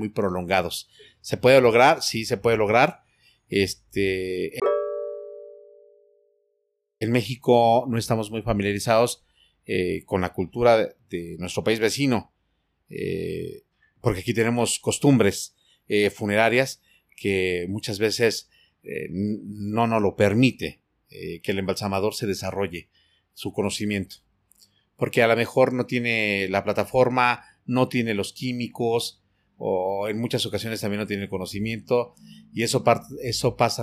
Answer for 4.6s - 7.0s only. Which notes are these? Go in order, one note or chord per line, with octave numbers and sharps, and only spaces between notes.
G#4 A#4 D5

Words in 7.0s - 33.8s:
en México no estamos muy familiarizados eh, con la cultura de, nuestro país vecino, eh, porque aquí tenemos costumbres funerarias que muchas veces eh, no nos lo permite eh, que el embalsamador se desarrolle su conocimiento. Porque a lo mejor no tiene la plataforma, no tiene los químicos, o en muchas ocasiones también no tiene el conocimiento, y eso, eso pasa